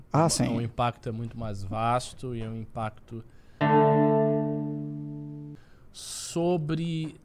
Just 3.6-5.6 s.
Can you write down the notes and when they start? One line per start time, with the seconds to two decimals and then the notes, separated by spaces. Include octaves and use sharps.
3.61 D3 A3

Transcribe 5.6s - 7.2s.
sobre.